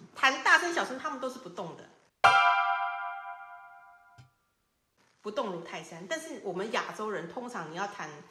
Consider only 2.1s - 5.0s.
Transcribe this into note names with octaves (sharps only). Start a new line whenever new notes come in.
F5 G5 B5 D6 E6 F6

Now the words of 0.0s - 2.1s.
弹大声小声，他们都是不动的，